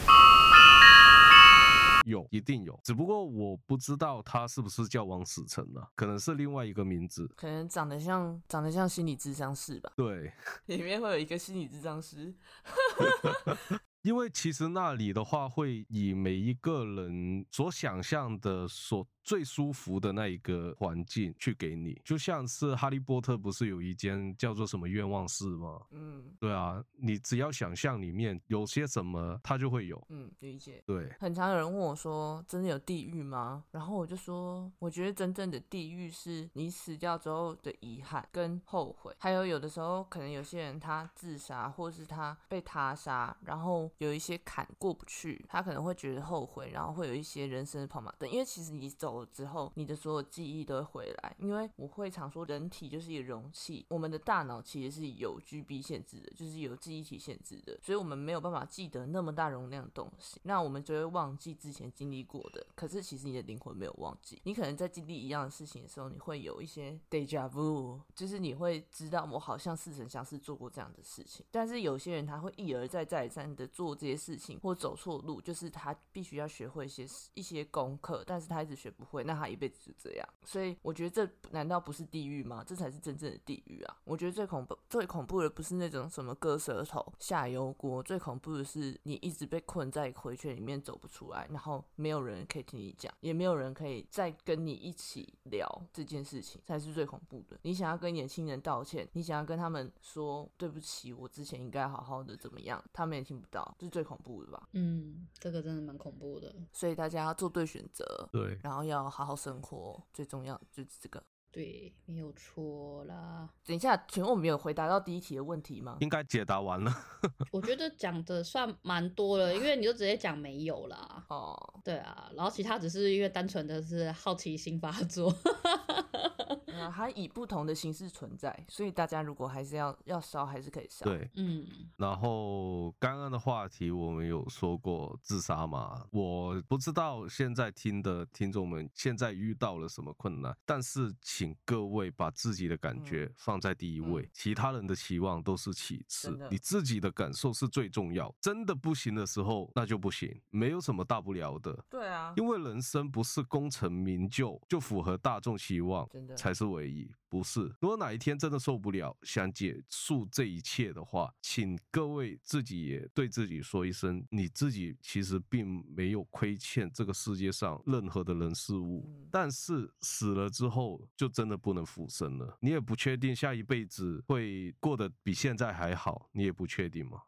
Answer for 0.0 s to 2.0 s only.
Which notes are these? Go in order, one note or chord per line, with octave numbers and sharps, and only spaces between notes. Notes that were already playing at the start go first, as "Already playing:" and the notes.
C#6 D#6 E6 F#7
D#6 F6 A6 D#7 E7 F#7
G#6 A#6 F#7
C#6 A6 C#7 E7 F#7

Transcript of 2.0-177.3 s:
有，一定有。只不过我不知道它是不是叫往死城呢、可能是另外一个名字。可能长得像长得像心理智商室吧，对，里面会有一个心理智障师。因为其实那里的话，会以每一个人所想象的、所最舒服的那一个环境去给你，就像是哈利波特不是有一间叫做什么愿望室吗？嗯对啊，你只要想象里面有些什么，它就会有。嗯，理解。对，很常有人问我说：“真的有地狱吗？”然后我就说：“我觉得真正的地狱是你死掉之后的遗憾跟后悔，还有有的时候可能有些人他自杀，或是他被他杀，然后有一些坎过不去，他可能会觉得后悔，然后会有一些人生的跑马灯。因为其实你走了之后，你的所有记忆都会回来。因为我会常说，人体就是一个容器，我们的大脑其实是有 GB 限制的，就是有记忆体限制的，所以我们没有办法记得那么大容量的东西，那我们就会忘记之前经历过的。可是其实你的灵魂没有忘记，你可能在经历一样的事情的时候，你会有一些 deja vu，就是你会知道我好像似曾相识做过这样的事情。但是有些人他会一而再再三的做这些事情，或走错路，就是他必须要学会一些一些功课，但是他一直学不会，那他一辈子就这样。所以我觉得这难道不是地狱吗？这才是真正的地狱啊！我觉得最恐怖、最恐怖的不是那种什么割舌头、下油锅，最恐怖的是你一直被困在回圈里面走不出来，然后没有人可以听你讲，也没有人可以再跟你一起聊这件事情，才是最恐怖的。你想要跟年轻人道歉，你想要跟他们说对不起，我之前应该好好的怎么样，他们也听不到，这是最恐怖的吧？嗯，这个真的蛮恐怖的。所以大家要做对选择，对，然后要要好好生活，最重要就是这个。对，没有错啦。等一下，请问我们有回答到第一题的问题吗？应该解答完了。我觉得讲的算蛮多了，因为你就直接讲没有啦。哦，对啊，然后其他只是因为单纯的是好奇心发作。啊，它以不同的形式存在，所以大家如果还是要要烧，还是可以烧。对，嗯，然后刚刚的话题我们有说过自杀嘛？我不知道现在听的听众们现在遇到了什么困难，但是请各位把自己的感觉放在第一位，嗯其他人的期望都是其次，你自己的感受是最重要。真的不行的时候，那就不行，没有什么大不了的。对啊，因为人生不是功成名就，就符合大众期望真的才是唯一，不是。如果哪一天真的受不了，想结束这一切的话，请各位自己也对自己说一声，你自己其实并没有亏欠这个世界上任何的人事物。嗯但是死了之后，就真的不能复生了。你也不确定下一辈子会过得比现在还好，你也不确定嘛。